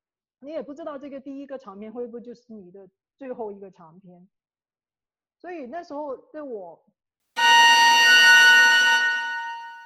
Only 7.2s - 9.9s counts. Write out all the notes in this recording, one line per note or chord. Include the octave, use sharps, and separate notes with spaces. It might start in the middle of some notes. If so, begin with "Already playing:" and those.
A#5 F#6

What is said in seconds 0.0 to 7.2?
你也不知道这个第一个长篇会不会就是你的最后一个长篇。所以那时候对我